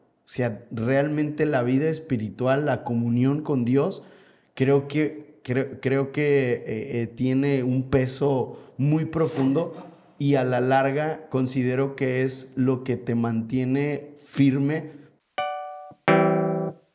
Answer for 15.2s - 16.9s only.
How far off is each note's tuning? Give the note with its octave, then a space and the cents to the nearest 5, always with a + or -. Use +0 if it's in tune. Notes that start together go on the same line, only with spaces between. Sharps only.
D5 +0 F#5 +10
E3 -10 G3 -35 C4 +0